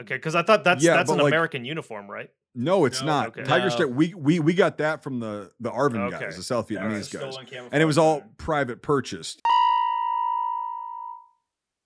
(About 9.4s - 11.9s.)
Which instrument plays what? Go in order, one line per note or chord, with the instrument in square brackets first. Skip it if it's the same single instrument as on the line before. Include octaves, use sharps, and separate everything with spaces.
[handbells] A#5 B5